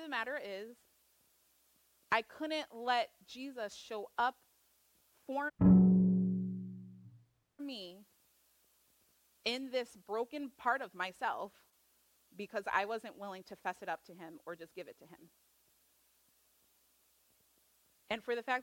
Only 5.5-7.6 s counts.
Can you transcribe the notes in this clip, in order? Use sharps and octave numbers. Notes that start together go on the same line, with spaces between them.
A#2 F#3 C#4